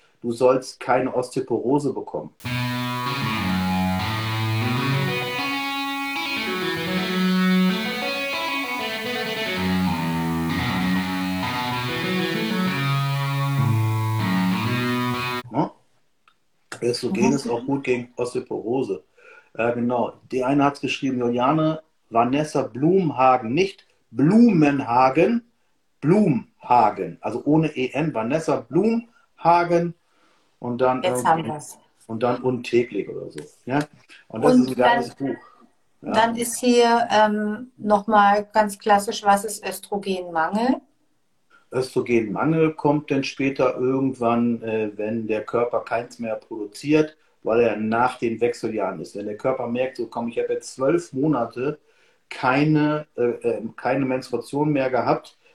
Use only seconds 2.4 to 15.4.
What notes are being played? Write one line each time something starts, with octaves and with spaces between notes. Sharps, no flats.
B2
C#3
A2
F#2
A2
B2
C#3
F#3
B3
B3
C#4
E4
C#4
A3
F#3
E3
E3
F#3
A3
F#3
A3
B3
C#4
E4
C#4
B3
A3
B3
A3
A3
A3
F#3
F#2
E2
F#2
B2
F#2
F#2
F#2
B2
B2
E3
F#3
E3
A3
F#3
C#3
A2
F#2
A2
B2
B2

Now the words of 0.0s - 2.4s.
du sollst keine Osteoporose bekommen.